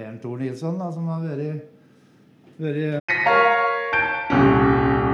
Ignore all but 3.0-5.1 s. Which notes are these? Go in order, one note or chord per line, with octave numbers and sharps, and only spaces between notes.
A#6 B6 C#7 D#7
A#4 C#5 F5 A#5
A5 G6 D7
D#1 C2 C#4